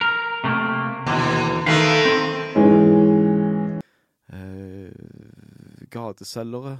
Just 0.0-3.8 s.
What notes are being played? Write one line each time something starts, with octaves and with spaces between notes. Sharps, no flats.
A#4
C3 A3 A#3
D#2 B2 D3 E3
D#3 A3 B4 F5
C4
G#2 E3 G#3 C#4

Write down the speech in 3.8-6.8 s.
uh, gateselgere.